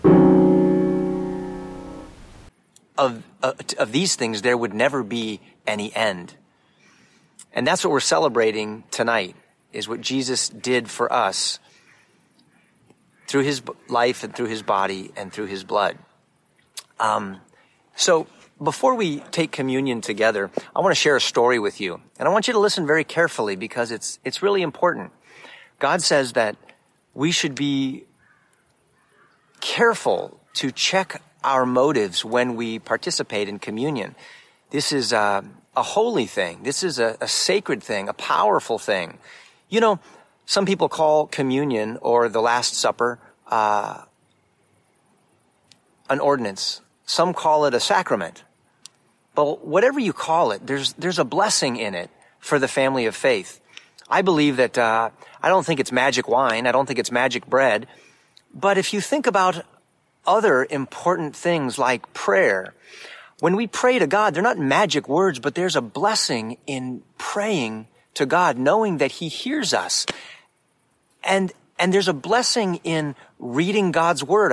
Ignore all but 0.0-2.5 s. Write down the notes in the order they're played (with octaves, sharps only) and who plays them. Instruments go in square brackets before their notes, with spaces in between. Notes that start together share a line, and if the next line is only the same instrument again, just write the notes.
[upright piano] D#3 F#3 C4 C#4